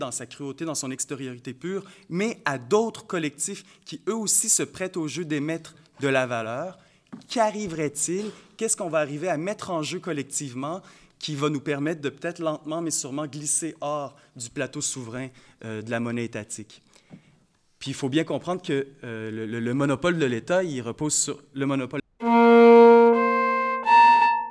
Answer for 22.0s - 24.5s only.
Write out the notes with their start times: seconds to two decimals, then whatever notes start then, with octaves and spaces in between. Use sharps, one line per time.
22.23 A#3 A#4
23.15 C5
23.85 A5 A#5